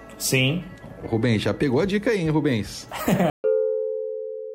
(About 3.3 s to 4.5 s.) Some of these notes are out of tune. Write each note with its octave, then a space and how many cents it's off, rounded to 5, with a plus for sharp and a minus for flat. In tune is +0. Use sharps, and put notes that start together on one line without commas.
A4 -5 C5 -15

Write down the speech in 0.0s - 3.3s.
Sim. Rubens, já pegou a dica aí, hein, Rubens?